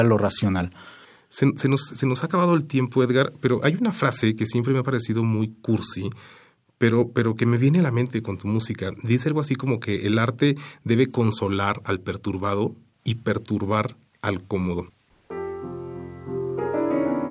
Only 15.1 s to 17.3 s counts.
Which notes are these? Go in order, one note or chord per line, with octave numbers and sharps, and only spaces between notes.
F2 G4 A4
C3 F3
F2
C3 F3
F#2 G#4 A#4
D4 E4
D#3 C#4 D#4
B3 C#4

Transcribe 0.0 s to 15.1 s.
lo racional. Se, se, nos, se nos ha acabado el tiempo, Edgar, pero hay una frase que siempre me ha parecido muy cursi, pero, pero que me viene a la mente con tu música. Dice algo así como que el arte debe consolar al perturbado y perturbar al cómodo.